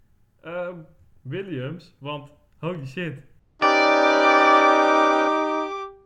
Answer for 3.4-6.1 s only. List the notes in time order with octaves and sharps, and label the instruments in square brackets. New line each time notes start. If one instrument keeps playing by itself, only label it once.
[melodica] C#4 B4 G5 [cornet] D#4 [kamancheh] G4 D6 [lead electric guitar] D5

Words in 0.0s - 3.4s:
Ehm, Williams, want holy shit.